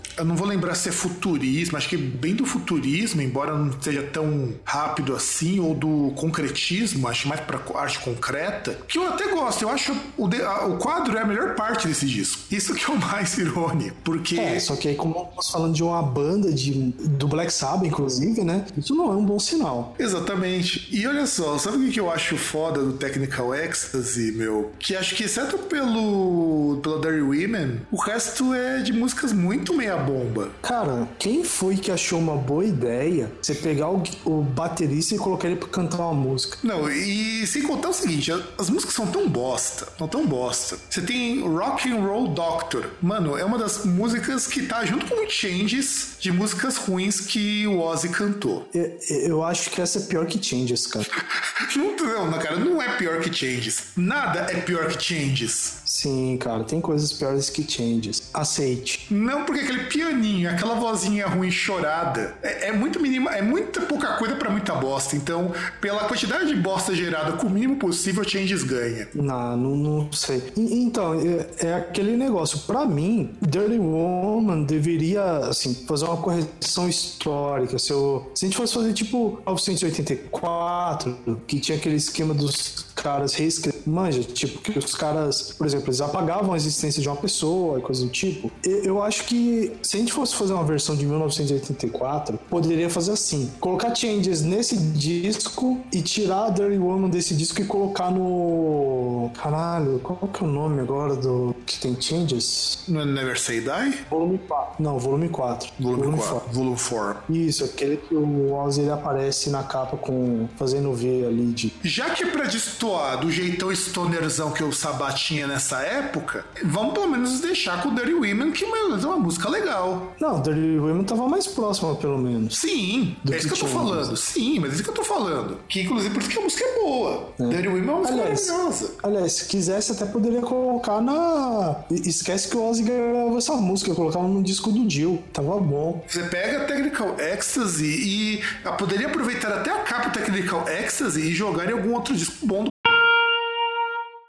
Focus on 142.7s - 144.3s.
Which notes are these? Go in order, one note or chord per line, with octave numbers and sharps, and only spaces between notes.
A#4